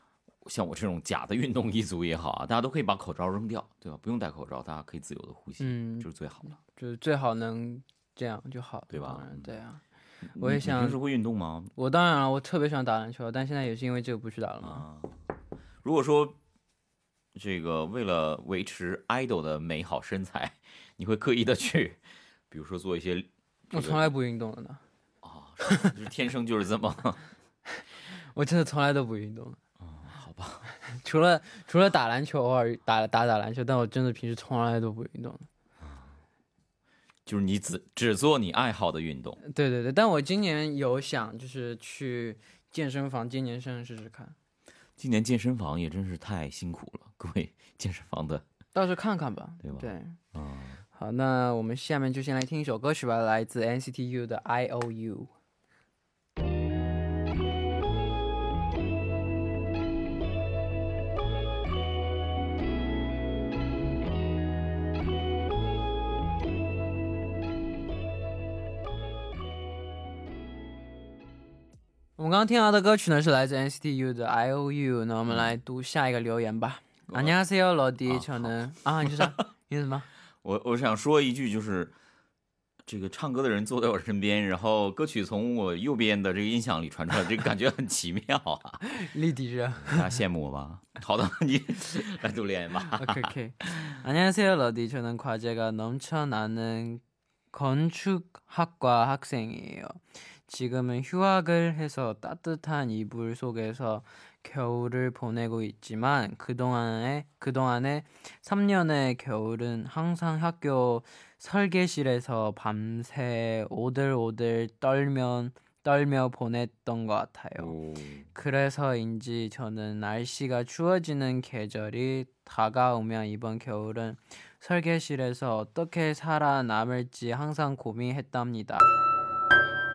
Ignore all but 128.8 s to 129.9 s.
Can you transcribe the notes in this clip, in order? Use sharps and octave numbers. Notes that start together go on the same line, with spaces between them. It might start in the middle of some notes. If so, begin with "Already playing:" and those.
Already playing: E6
G6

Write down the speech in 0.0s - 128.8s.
像我这种假的运动一族也好啊， 大家都可以把口罩扔掉，对吧？不用戴口罩，大家可以自由的呼吸，嗯，就是最好了，就是最好能这样就好，对吧？对啊。我也想。平时会运动吗？我当然了，我特别喜欢打篮球，但现在也是因为这个不去打了嘛。如果说 这个为了维持 idol 的美好身材，你会刻意的去，比如说做一些。我从来不运动的呢。啊， 就是天生就是这么。我真的从来都不运动。哦，好吧。除了除了打篮球，偶尔打打打篮球，但我真的平时从来都不运动。就是你只只做你爱好的运动，对对对，但我今年有想就是去健身房健健身试试看。今年健身房也真是太辛苦了，各位健身房的，到时候看看吧，对吧？对，嗯，好，那我们下面就先来听一首歌曲吧，来自 NCT U 的 I O U。我们刚刚听到的歌曲呢，是来自 NCT U 的 I O U。那我们来读下一个留言吧。 안녕하세요， 罗迪，저는啊，你说啥？ 你什么？我我想说一句，就是这个唱歌的人坐在我身边，然后歌曲从我右边的这个音响里传出来，这个感觉很奇妙啊！立迪热，大家羡慕我吧？好的， 你来读留言吧。 오케이 오케이. 안녕하세요, 러디. 저는 과제가 넘쳐나는 건축학과 학생이에요. 지금은 휴학을 해서 따뜻한 이불 속에서 겨울을 보내고 있지만 그동안에 그동안에 3년의 겨울은 항상 학교 설계실에서 밤새 오들오들 떨면 떨며 보냈던 것 같아요. 오. 그래서인지 저는 날씨가 추워지는 계절이 다가오면 이번 겨울은 설계실에서 어떻게 살아남을지 항상 고민했답니다.